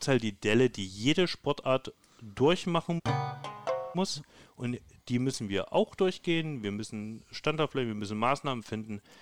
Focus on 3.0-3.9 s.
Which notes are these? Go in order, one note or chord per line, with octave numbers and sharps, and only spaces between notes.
A#2 C#3 G3 A#3 B3
G#3
F#3 C5 E5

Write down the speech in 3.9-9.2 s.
muss. Und die müssen wir auch durchgehen. Wir müssen standhaft bleiben, wir müssen Maßnahmen finden.